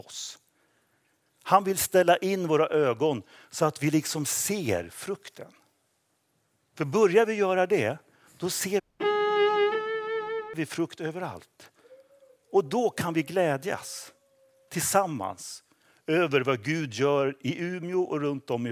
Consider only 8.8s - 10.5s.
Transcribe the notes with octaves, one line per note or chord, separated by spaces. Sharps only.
G#4
A4